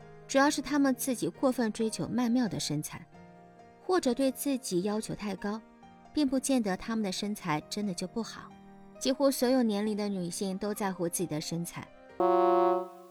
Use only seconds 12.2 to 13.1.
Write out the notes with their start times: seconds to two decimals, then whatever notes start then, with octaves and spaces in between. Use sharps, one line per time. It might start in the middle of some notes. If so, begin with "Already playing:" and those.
Already playing: F#3 F4